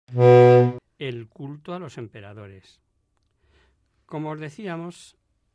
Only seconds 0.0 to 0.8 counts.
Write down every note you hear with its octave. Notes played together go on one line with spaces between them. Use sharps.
B2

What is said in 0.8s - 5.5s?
el culto a los emperadores. Como os decíamos